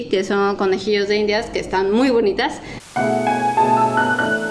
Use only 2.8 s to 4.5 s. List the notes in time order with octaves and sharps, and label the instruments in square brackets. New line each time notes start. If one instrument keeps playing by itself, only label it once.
[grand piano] B2 A3 E4 G#4 [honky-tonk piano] F#5
[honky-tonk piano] G#5
[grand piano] B2 A3 E4 G#4 [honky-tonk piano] A5
[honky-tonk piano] E6
F#6
[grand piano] E3 A3 D4 A4 [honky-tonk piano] F#6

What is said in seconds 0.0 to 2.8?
que son conejillos de indias, que están muy bonitas.